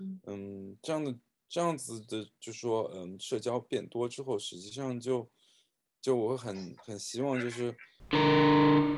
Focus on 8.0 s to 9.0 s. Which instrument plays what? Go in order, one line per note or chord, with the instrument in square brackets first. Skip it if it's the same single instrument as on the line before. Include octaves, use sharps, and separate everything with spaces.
[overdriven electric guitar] D3 A#4